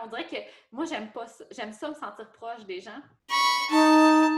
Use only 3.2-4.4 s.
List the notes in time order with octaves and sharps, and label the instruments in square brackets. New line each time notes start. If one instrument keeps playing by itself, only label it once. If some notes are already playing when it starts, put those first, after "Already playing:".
[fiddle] B5 C#6
[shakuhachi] D#4 [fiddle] A5